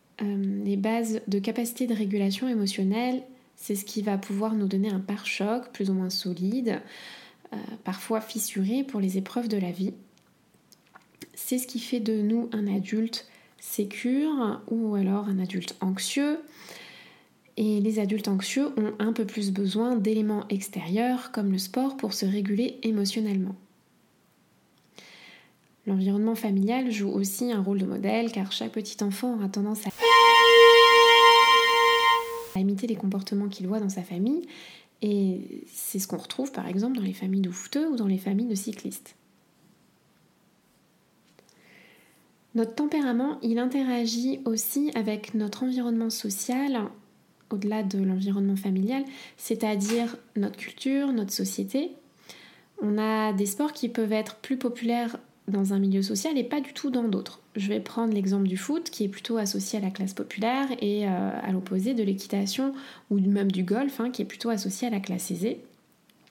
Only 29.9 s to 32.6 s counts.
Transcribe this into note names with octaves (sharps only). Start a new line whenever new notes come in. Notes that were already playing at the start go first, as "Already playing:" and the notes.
A#4 C6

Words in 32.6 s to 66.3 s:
imiter les comportements qu'il voit dans sa famille et c'est ce qu'on retrouve par exemple dans les familles de footeux ou dans les familles de cyclistes. Notre tempérament, il interagit aussi avec notre environnement social au-delà de l'environnement familial, c'est-à-dire notre culture, notre société. On a des sports qui peuvent être plus populaires dans un milieu social et pas du tout dans d'autres. Je vais prendre l'exemple du foot qui est plutôt associé à la classe populaire et euh, à l'opposé de l'équitation ou même du golf hein, qui est plutôt associé à la classe aisée.